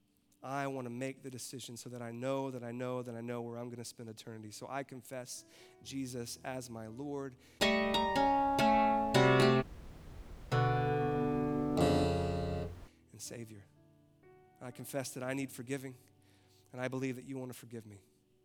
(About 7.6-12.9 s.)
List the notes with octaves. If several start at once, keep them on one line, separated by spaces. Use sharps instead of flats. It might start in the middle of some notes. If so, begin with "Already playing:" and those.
G3 A3 D#5 C#6
A#5
C#4
A3 C#4
C3 G3 F#4
A3 G4
B2 D3
F2 C#3